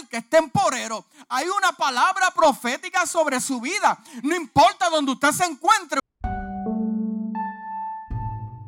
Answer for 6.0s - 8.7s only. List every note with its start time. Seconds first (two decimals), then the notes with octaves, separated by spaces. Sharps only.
6.24 G3 F#5
6.66 A3
7.35 A5
8.10 G#2 B2